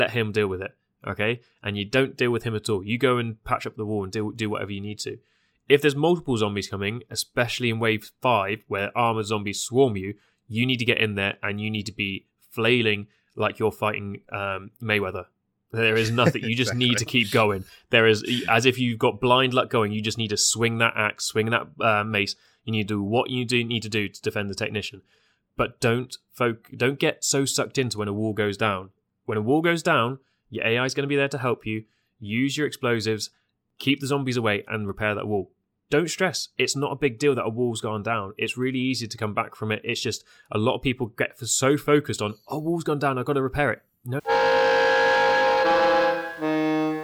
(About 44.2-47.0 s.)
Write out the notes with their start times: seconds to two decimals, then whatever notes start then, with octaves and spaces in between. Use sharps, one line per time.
44.27 A#4 C5 G#5
45.64 E3 C5 G#5
46.39 D#3